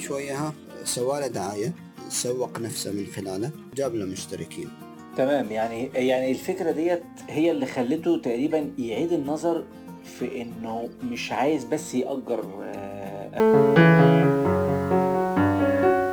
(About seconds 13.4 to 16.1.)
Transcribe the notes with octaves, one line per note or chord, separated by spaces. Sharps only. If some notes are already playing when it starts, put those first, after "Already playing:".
Already playing: A3
C#3
E3
C#3
C#3
F#2
C#3
F#3
F#4
G2
C#4
F#4